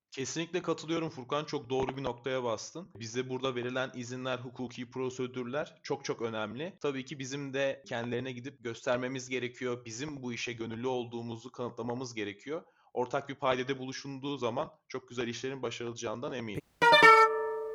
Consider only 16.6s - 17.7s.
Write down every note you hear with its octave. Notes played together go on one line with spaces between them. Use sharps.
A#4
D5
A4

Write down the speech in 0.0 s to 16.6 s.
Kesinlikle katılıyorum Furkan. Çok doğru bir noktaya bastın. Bize burada verilen izinler, hukuki prosedürler çok çok önemli. Tabii ki bizim de kendilerine gidip göstermemiz gerekiyor. Bizim bu işe gönüllü olduğumuzu kanıtlamamız gerekiyor. Ortak bir paydada buluşulduğu zaman çok güzel işlerin başarılacağından eminim.